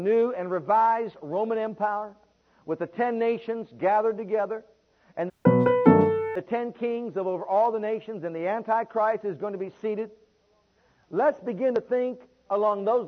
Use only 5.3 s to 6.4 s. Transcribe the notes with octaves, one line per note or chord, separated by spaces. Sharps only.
B2 F#3 B3 B4
B4
G2 D#3 F#3 A3 A4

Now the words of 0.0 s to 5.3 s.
new and revised Roman Empire with the ten nations gathered together and